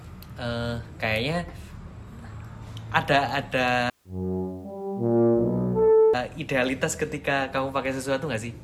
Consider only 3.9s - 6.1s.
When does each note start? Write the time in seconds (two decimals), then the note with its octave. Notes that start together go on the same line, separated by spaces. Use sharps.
4.08 F#2
4.63 G3
4.98 A#2
5.36 B1
5.74 A4